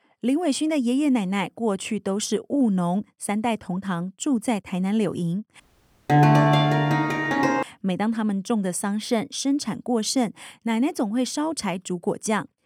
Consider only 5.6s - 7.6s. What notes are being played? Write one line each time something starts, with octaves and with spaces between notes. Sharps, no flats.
D3
A3
D5
F5
A#4
D#4
A#4
C#4
C5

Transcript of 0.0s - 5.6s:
林伟勋的爷爷奶奶过去都是务农，三代同堂住在台南柳营。